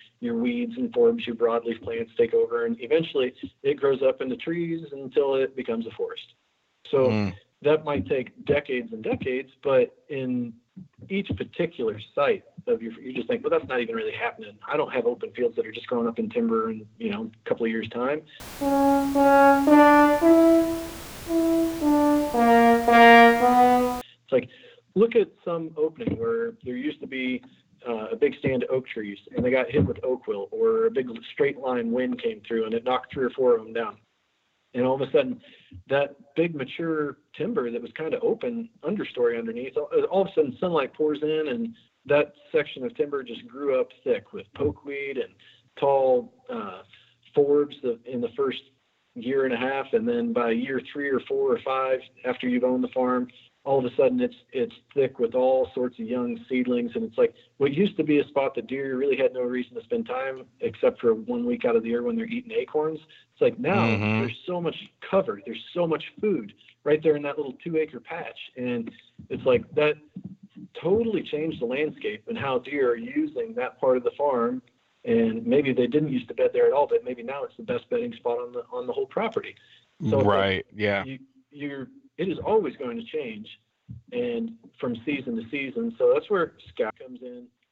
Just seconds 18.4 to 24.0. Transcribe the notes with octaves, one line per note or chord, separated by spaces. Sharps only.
C#4
C#4
D4
E4
E4
D4
A#3
A#3
B3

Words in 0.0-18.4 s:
your weeds and forbs, your broadleaf plants take over, and eventually it grows up into trees until it becomes a forest. So mm. That might take decades and decades, but in each particular site of your, you just think, well, that's not even really happening. I don't have open fields that are just growing up in timber in, you know, a couple of years time.